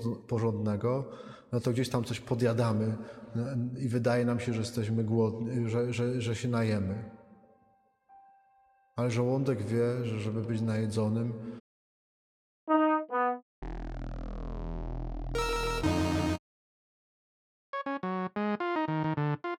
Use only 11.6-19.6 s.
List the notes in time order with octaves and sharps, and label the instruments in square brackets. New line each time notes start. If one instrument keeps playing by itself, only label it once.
[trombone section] D#4
B3
[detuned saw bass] E1
[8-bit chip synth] A#4 E6
[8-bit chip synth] F2 D#4 [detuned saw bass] D3
[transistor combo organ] C#5
C#4
F#3
G#3
F4
D#4
D#3
D#3
D3
F4